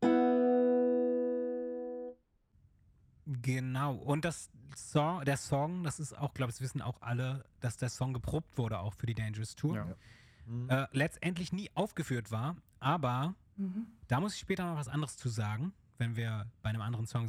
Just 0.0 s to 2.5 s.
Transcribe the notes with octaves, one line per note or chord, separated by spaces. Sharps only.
B3 E4 F#5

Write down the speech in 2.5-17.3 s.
genau. Und das Song, der Song, das ist auch, glaube ich, das wissen auch alle, dass der Song geprobt wurde auch für die Dangerous Tour. Ja. Äh, letztendlich nie aufgeführt war, aber da muss ich später noch was anderes zu sagen, wenn wir bei einem anderen Song